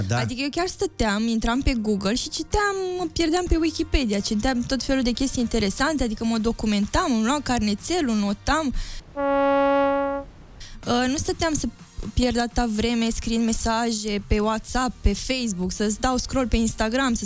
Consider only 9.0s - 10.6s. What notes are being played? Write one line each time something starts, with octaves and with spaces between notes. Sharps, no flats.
C#4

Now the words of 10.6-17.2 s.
Uh, nu stăteam să pierd atâta vreme scriind mesaje pe WhatsApp, pe Facebook, să dau scroll pe Instagram, să